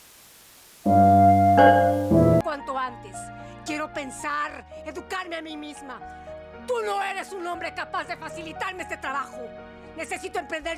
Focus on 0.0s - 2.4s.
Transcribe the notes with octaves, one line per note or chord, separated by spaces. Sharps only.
G2 F5
D4 C5 D5
E2 A#2 E4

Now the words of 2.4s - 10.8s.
cuanto antes. Quiero pensar, educarme a mí misma. Tú no eres un hombre capaz de facilitarme este trabajo. Necesito emprender